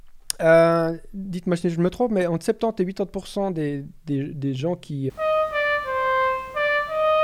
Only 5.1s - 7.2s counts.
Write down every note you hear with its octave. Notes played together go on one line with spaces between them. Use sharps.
D#5
D5
C5
D5
D#5